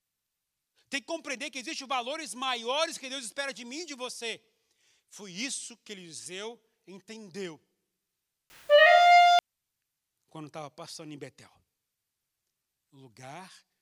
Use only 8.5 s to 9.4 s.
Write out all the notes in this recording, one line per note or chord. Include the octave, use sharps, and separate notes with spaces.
D5
D#5
F5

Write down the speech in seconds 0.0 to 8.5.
Tem que compreender que existem valores maiores que Deus espera de mim e de você. Foi isso que Eliseu entendeu